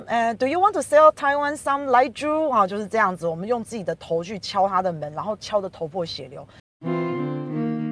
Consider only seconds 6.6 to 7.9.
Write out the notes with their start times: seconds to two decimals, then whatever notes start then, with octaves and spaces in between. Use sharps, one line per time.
6.83 E3 C4 F4
7.15 D3 C4
7.49 D#3 A#3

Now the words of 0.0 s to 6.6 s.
呃、uh,，Do you want to sell Taiwan some 莱猪啊？就是这样子，我们用自己的头去敲他的门，然后敲得头破血流。